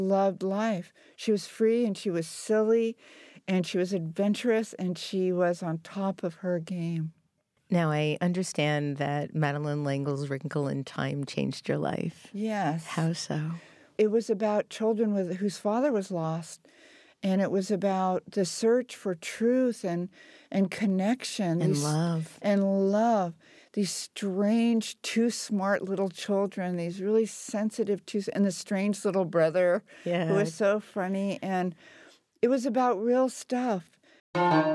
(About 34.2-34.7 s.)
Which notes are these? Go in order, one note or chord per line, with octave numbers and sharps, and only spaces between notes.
F3
D#3